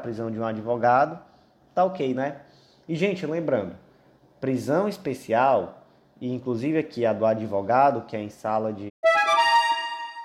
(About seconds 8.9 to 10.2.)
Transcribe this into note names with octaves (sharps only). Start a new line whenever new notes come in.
E5
G#5
D6
A#5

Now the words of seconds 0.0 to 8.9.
prisão de um advogado, tá ok, né? E, gente, lembrando, prisão especial, e inclusive aqui a do advogado, que é em sala de